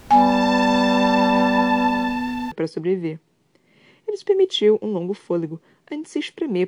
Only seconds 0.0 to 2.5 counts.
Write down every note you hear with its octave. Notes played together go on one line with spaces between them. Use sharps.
G3 B3 G#5 A5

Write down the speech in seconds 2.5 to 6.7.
para sobreviver. Ele se permitiu um longo fôlego antes de se espremer